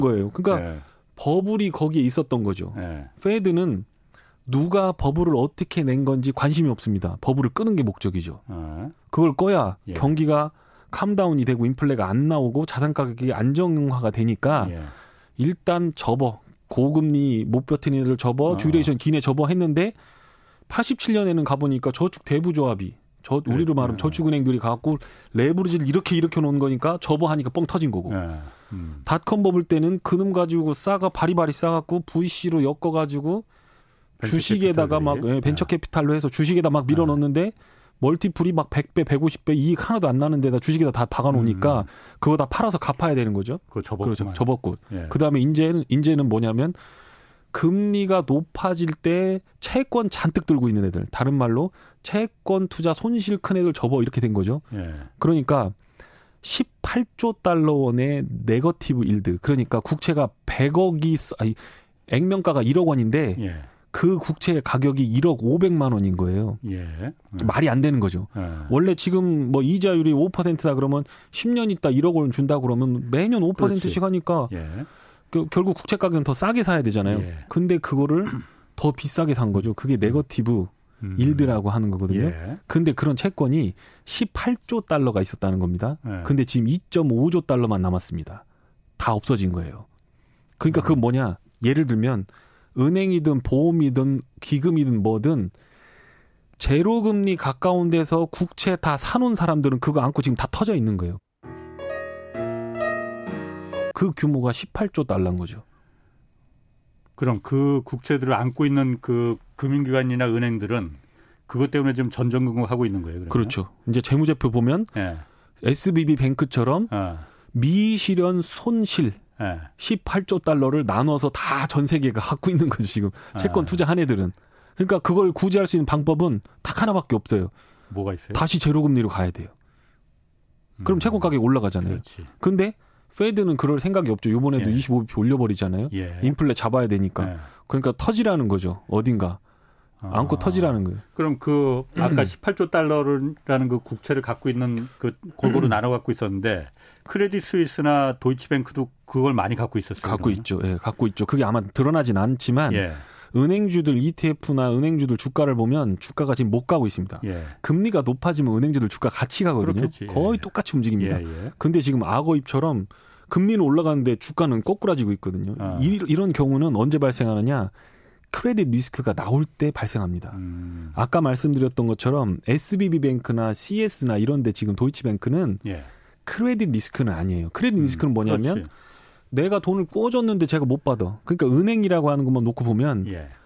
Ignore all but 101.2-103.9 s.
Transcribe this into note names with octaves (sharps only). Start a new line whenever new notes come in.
E2 B2
C#5
D#5
A#2 E5
E5
D#5
F#2 D#3
C#5